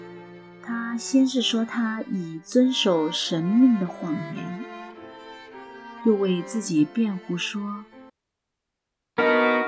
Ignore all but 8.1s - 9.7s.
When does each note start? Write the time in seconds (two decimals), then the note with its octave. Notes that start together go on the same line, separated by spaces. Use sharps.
9.18 B3 D4 D#4 F#4 A#4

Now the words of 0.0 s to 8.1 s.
他先是说他已遵守神命的谎言，又为自己辩护说，